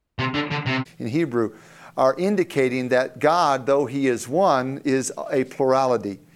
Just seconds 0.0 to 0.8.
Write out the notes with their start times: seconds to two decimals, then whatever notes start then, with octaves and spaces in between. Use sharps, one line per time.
0.19 C3
0.34 D3
0.51 D3
0.67 C3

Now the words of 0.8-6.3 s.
in Hebrew, are indicating that God, though He is one, is a plurality.